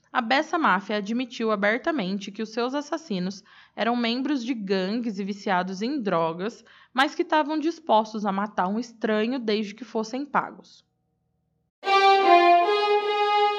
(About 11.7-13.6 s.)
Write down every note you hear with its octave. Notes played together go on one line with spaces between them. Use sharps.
G4
F4
G#4
G#4